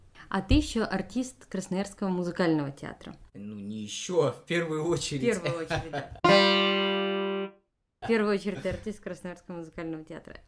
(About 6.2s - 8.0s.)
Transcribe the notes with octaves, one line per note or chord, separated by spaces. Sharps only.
G3 F4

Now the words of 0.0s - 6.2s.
А ты еще артист Красноярского музыкального театра. Ну, не еще, а в первую очередь. В первую очередь, да.